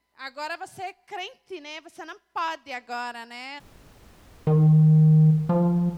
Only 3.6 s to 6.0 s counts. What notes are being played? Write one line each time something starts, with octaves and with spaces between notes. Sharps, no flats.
D#3
F3